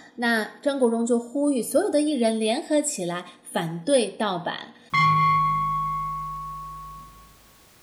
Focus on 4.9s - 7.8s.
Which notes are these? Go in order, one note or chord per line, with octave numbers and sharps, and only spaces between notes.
G#1 C#6 C7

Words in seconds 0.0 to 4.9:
那张国荣就呼吁所有的艺人联合起来，反对盗版，